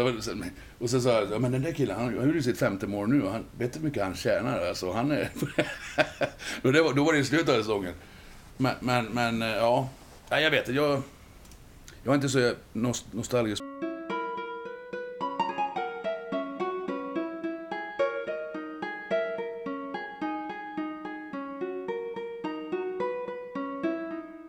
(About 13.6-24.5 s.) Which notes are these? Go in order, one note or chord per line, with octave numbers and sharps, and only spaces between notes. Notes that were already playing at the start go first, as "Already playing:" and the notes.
Already playing: C#4
E4
A#4 B5
A#4
B4
B4
C#4 B5
A#5
G#4
G#5
A#4 F#5
A#4 E5
C#4 E5
F#4 F#5
C#4 B4
E4
E4
G#4
A#4 C#5
A#4 D#5
D#4
G#4
A#4 E5
A#4
C#4
G#4
D#4 G#5
G#4
D#4
G#4
C#4
F#4
A#4
A#4
D#4 A#5
F#4
B4
B4
C#4
E4
D#4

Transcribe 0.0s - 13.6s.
Så- Och så sa jag, ja, men den där killen, han, han gjorde sitt femte mål nu och han, vet du hur mycket han tjänar? Alltså han är... och det var, då var det i slutet av säsongen. Men, men, men eh, ja. Nej, jag vet inte, jag... Jag är inte så nost- nostalgisk